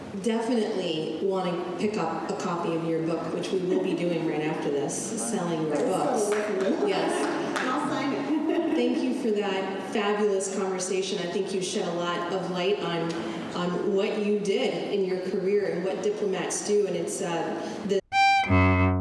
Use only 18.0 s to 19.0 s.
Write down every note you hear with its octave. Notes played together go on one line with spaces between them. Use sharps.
G5
F#2